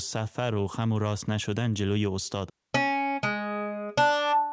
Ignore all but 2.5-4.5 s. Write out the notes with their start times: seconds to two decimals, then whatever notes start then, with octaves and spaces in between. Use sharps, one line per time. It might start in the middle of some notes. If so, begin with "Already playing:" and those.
2.74 C#4
3.23 G#3
3.97 D4